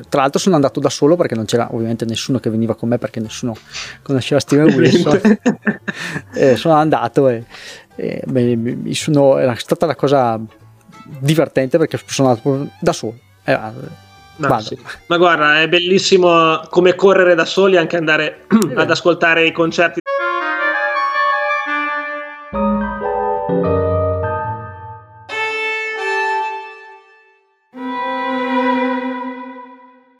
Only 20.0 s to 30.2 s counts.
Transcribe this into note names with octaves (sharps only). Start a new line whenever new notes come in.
C#5
F4
D#4
D5
G#5
C#6
D5
G#5
D6
D4
D5
A1 G#3 C#5 A#5 D#6
B5 G6
G#4 B4 D5 G5 A5
D3 F3 C#4 G4 B4 D5
F#2 A#4 D#5 D6 D#6
A2 A5 D#6 G6
A4
G4 A5
C4 B4